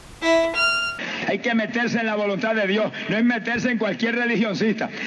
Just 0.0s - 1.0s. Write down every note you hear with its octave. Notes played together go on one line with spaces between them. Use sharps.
E4
F6